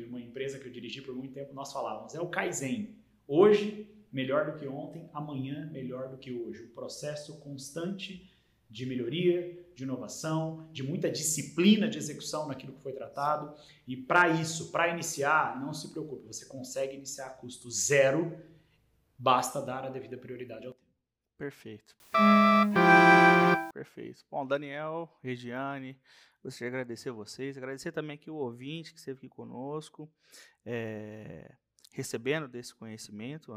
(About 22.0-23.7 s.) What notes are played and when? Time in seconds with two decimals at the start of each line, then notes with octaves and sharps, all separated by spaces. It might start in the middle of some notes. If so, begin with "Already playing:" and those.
22.14 G#3 E5 D6
22.76 F3 E4 G4 G5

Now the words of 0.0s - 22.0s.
uma empresa que eu dirigi por muito tempo, nós falávamos, é o Kaizen. Hoje, melhor do que ontem, amanhã, melhor do que hoje. Um processo constante de melhoria, de inovação, de muita disciplina de execução naquilo que foi tratado. E para isso, para iniciar, não se preocupe, você consegue iniciar a custo zero, basta dar a devida prioridade ao tempo. Perfeito,